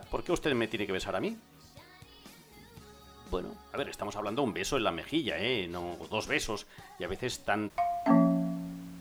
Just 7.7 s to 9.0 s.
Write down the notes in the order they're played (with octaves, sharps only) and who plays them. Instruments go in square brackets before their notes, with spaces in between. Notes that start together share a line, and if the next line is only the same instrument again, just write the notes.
[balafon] F5
F3 A#3 C#4 E5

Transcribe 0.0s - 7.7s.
¿por qué usted me tiene que besar a mí? Bueno, a ver, estamos hablando de un beso en la mejilla, ¿eh? No dos besos, y a veces tan,